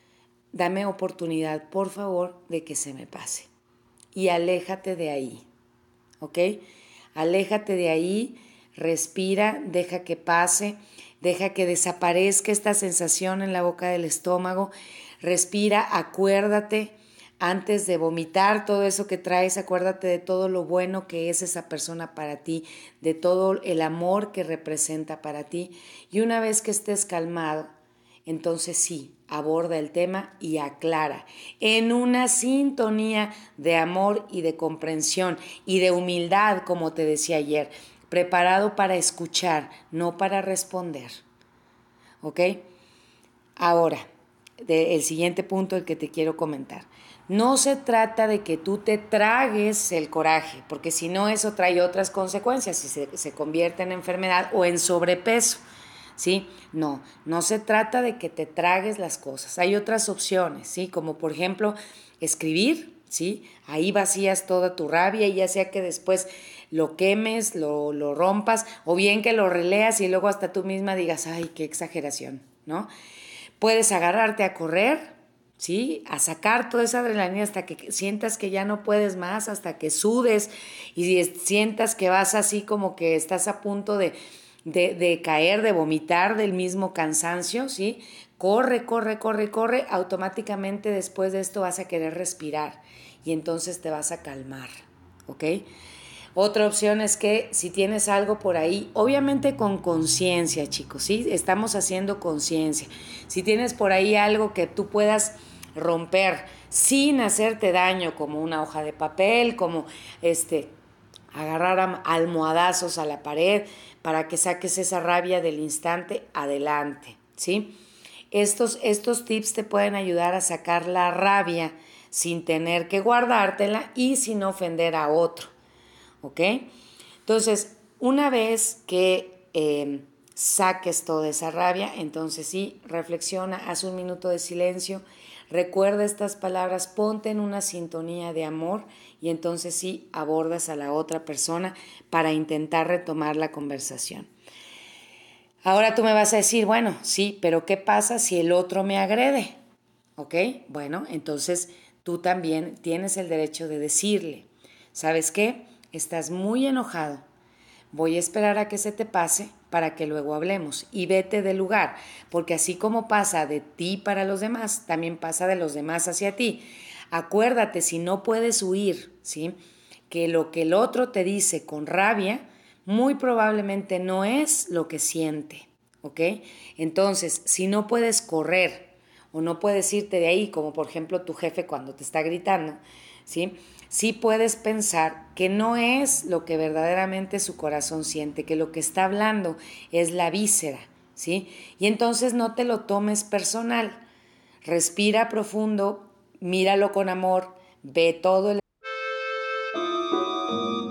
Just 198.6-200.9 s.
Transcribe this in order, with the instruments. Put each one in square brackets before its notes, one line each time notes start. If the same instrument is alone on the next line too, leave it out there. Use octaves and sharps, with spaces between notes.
[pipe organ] A4 C5
[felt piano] E4 F4 E5 [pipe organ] D6 D#6
[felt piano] E4 F#4 C#5
G1 A2 A#4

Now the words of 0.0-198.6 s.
Dame oportunidad, por favor, de que se me pase. Y aléjate de ahí, ¿ok? Aléjate de ahí, respira, deja que pase, deja que desaparezca esta sensación en la boca del estómago, respira, acuérdate antes de vomitar todo eso que traes, acuérdate de todo lo bueno que es esa persona para ti, de todo el amor que representa para ti. Y una vez que estés calmado, entonces sí, aborda el tema y aclara en una sintonía de amor y de comprensión y de humildad, como te decía ayer, preparado para escuchar, no para responder. ¿Ok? Ahora, el siguiente punto el que te quiero comentar. No se trata de que tú te tragues el coraje, porque si no eso trae otras consecuencias y se, se convierte en enfermedad o en sobrepeso. ¿Sí? No, no se trata de que te tragues las cosas. Hay otras opciones, ¿sí? Como por ejemplo escribir, ¿sí? Ahí vacías toda tu rabia y ya sea que después lo quemes, lo, lo rompas, o bien que lo releas y luego hasta tú misma digas, ay, qué exageración, ¿no? Puedes agarrarte a correr, ¿sí? A sacar toda esa adrenalina hasta que sientas que ya no puedes más, hasta que sudes y sientas que vas así como que estás a punto de, de, caer, de vomitar del mismo cansancio, ¿sí? Corre, corre, corre, corre, automáticamente después de esto vas a querer respirar y entonces te vas a calmar, ¿ok? Otra opción es que si tienes algo por ahí, obviamente con conciencia, chicos, ¿sí? Estamos haciendo conciencia. Si tienes por ahí algo que tú puedas romper sin hacerte daño, como una hoja de papel, como este agarrar almohadazos a la pared para que saques esa rabia del instante adelante, ¿sí? Estos, estos tips te pueden ayudar a sacar la rabia sin tener que guardártela y sin ofender a otro. ¿ok? Entonces, una vez que em, saques toda esa rabia, entonces sí, reflexiona, haz un minuto de silencio, recuerda estas palabras, ponte en una sintonía de amor y entonces sí abordas a la otra persona para intentar retomar la conversación. Ahora tú me vas a decir, bueno, sí, pero ¿qué pasa si el otro me agrede? ¿Ok? Bueno, entonces tú también tienes el derecho de decirle, ¿sabes qué? estás muy enojado. Voy a esperar a que se te pase para que luego hablemos y vete del lugar, porque así como pasa de ti para los demás, también pasa de los demás hacia ti. Acuérdate, si no puedes huir, ¿sí? Que lo que el otro te dice con rabia, muy probablemente no es lo que siente, ¿ok? Entonces, si no puedes correr o no puedes irte de ahí, como por ejemplo tu jefe cuando te está gritando, ¿sí? Sí puedes pensar que no es lo que verdaderamente su corazón siente, que lo que está hablando es la víscera, ¿sí? Y entonces no te lo tomes personal. Respira profundo, míralo con amor, ve todo el